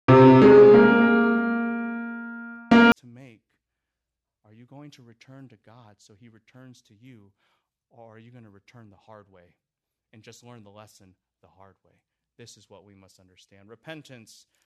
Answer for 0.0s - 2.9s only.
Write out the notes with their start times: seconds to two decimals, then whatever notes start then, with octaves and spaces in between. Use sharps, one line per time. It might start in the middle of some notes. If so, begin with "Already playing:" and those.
0.08 C3
0.42 G#3
0.74 A#3
2.71 A#3